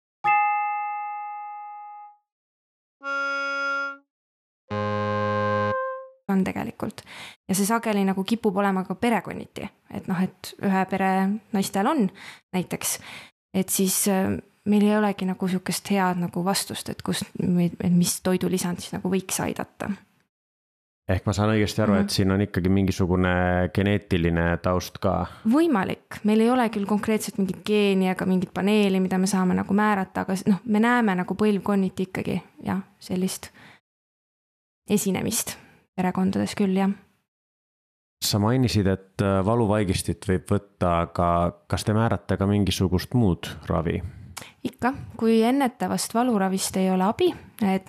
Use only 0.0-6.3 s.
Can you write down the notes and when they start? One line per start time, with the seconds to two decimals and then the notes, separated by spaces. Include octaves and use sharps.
0.24 G#5 D#6 A6 C7 E7
3.02 C#4
4.71 G#2 C5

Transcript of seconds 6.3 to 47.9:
on tegelikult. ja see sageli nagu kipub olema ka perekonniti, et noh, et ühe pere naistel on näiteks, et siis äh, meil ei olegi nagu sihukest head nagu vastust, et kust, et mis toidulisand siis nagu võiks aidata. Ehk ma saan õigesti aru mm, -hmm. et siin on ikkagi mingisugune geneetiline taust ka? võimalik, meil ei ole küll konkreetselt mingit geeni ega mingit paneeli, mida me saame nagu määrata, aga noh, me näeme nagu põlvkonniti ikkagi jah, sellist esinemist perekondades küll jah sa mainisid, et äh, valuvaigistit võib võtta, aga kas te määrate ka mingisugust muud ravi? Ikka, kui ennetavast valuravist ei ole abi, et